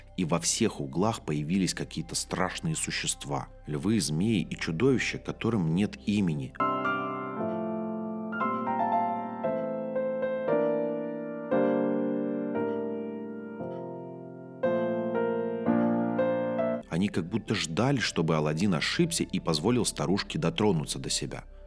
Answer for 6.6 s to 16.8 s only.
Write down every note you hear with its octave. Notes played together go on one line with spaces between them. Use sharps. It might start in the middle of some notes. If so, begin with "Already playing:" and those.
Already playing: C3 G3 D4 C6 E6 F6
D6 F6
A2 F3 A3
F6
A#2 G3 C4 C6 E6
G5 A#5
F5 A5
F5 A5
E3 A3 C4 C5 E5
C5
C5
E3 A#3 D4 A#4 D5
D3 G3 A#3 D4 C5
A2 G3 D4 A#4
C3 F3 C4
A#2 F3 A3 C5
A#4
A#2 F3 A#3 D4
C5
E5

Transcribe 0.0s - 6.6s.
и во всех углах появились какие-то страшные существа. Львы, змеи и чудовища, которым нет имени.